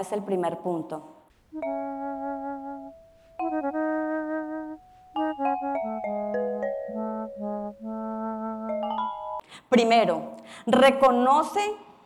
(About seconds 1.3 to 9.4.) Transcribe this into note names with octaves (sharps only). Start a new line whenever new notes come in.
D#4
C#4 E5
E4 F#5
D#4
C#4
D#4
D#4 G#5
C#4
F#5
C#4
E5
A3
G#3 D#5
B4
C#5
G#3
A3
G#3
A3
D#5
G#5
A5
B5